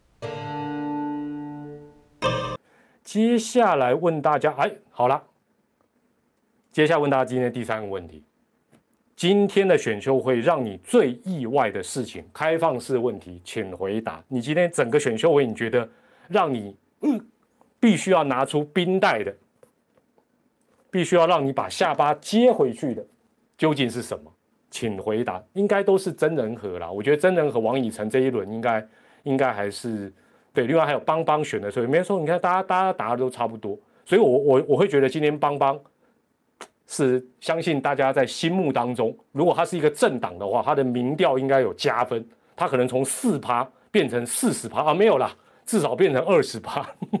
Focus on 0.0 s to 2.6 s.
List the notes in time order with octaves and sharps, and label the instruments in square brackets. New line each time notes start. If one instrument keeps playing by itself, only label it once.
[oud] D3 A#3 D4
[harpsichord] D#4 C5 D5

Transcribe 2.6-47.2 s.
接下来问大家，哎，好了，接下来问大家今天第三个问题。今天的选秀会让你最意外的事情，开放式问题，请回答。你今天整个选秀会，你觉得让你嗯必须要拿出冰袋的，必须要让你把下巴接回去的，究竟是什么？请回答。应该都是真人和啦。我觉得真人和王以诚这一轮应该应该还是对。另外还有邦邦选的时候，没说你看大家大家答的都差不多，所以我我我会觉得今天邦邦。是相信大家在心目当中，如果他是一个政党的话，他的民调应该有加分，他可能从四趴变成四十趴啊，没有啦，至少变成二十趴。